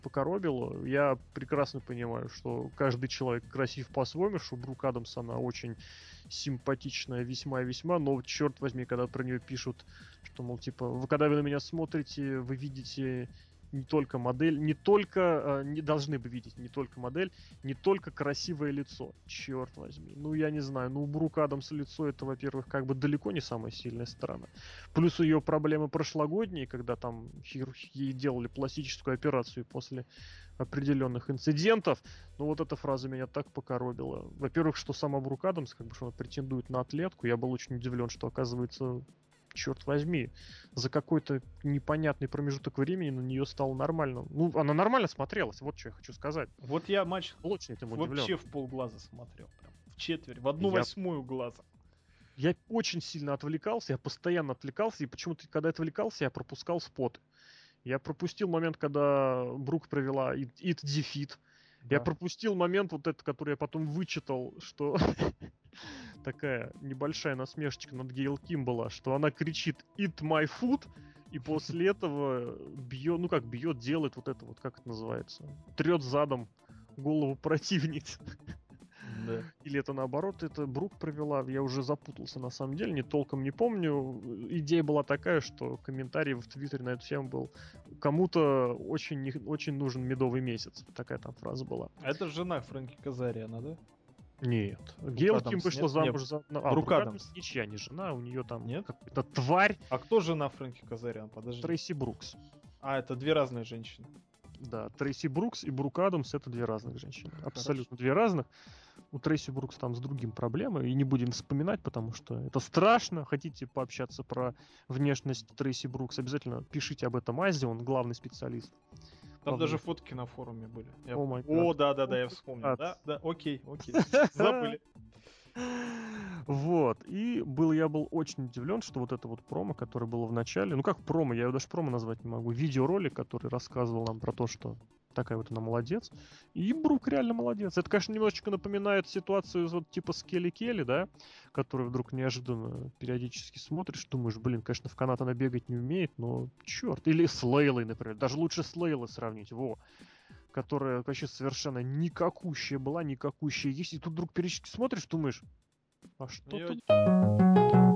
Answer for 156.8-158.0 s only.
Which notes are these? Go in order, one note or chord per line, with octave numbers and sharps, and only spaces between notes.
G#2 D#5
F#3
G#2
F#3
B1 G#4
B2 F#3